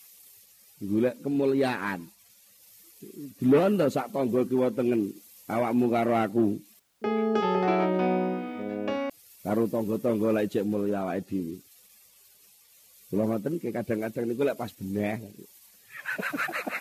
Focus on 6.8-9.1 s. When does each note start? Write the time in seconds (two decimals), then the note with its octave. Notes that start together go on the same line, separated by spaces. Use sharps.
7.03 A3 G#4
7.35 G#4
7.42 F#3 A4
7.55 G#4
7.63 F#4
7.68 E4
7.80 D#4
7.99 B3
8.57 G#2
8.88 C#4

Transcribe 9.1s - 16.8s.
karo tangga-tangga lek cek mulya awake dhewe. Kula ngoten ki kadang-kadang niku lek pas beneh.